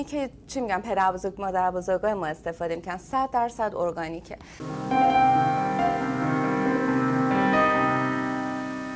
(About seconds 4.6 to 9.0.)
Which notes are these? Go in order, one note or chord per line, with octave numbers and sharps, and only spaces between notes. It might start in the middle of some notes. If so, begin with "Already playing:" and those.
Already playing: C3 D#3 C4
G3
C4 G5
F5
C3 G5
D#3
G3
C4 F5
C3
D#3
G3
C4
C3
D#3
G3
D#4 D#5
C3